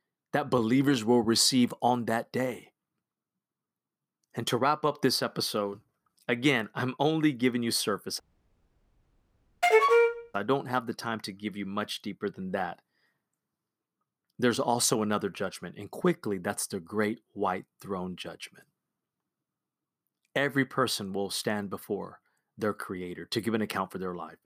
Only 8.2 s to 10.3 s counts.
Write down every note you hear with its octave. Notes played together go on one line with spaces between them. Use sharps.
F5
A4
C#6
A#4